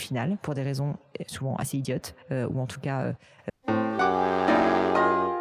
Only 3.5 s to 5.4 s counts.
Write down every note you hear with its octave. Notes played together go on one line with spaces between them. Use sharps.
A2 C4
F#2 G4 G#4 F#5 D6
A#3 D#4 E4 D5
F4 A#4 D#5 G#5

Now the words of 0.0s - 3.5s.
final, pour des raisons euh, souvent assez idiotes, ou en tout cas